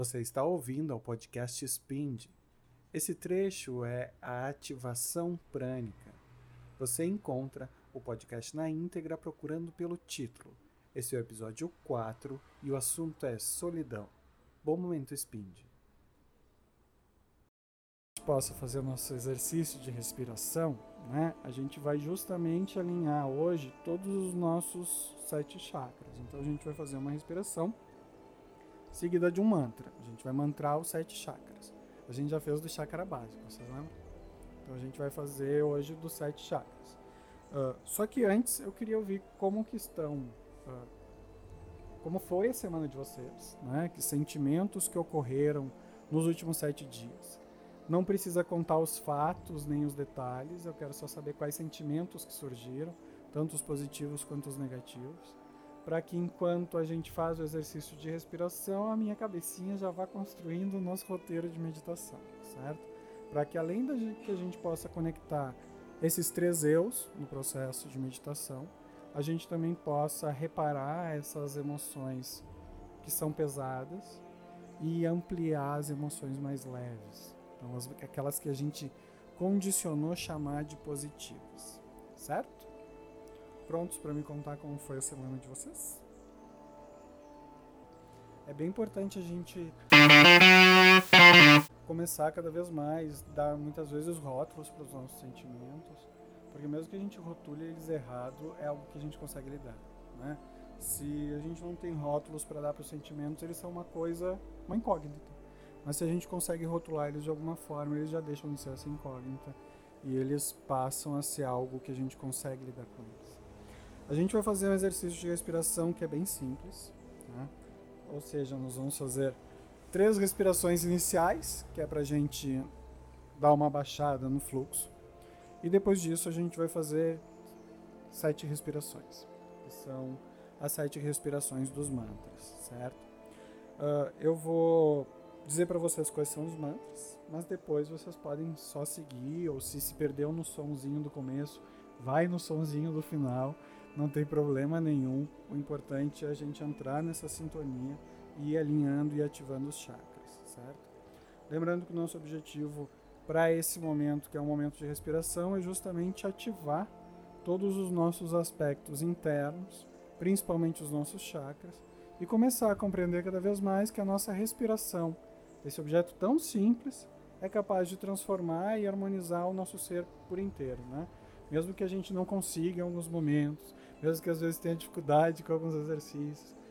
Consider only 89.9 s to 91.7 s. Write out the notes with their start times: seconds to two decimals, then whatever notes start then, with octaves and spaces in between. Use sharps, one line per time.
89.93 D3
90.10 D3
90.24 F3
90.41 F#3
91.14 F#3
91.19 F3
91.33 F3
91.40 D3